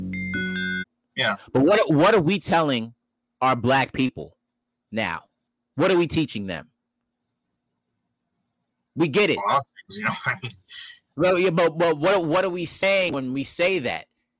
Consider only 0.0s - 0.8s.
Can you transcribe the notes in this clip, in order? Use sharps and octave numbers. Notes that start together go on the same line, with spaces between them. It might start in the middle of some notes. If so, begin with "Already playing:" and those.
Already playing: F#1 F#2
C7
F#3 F#6
G6